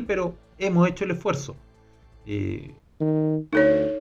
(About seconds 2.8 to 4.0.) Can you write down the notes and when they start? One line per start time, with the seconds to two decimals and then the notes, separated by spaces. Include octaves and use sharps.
3.00 D#3
3.53 D2 D#4 A4 C#5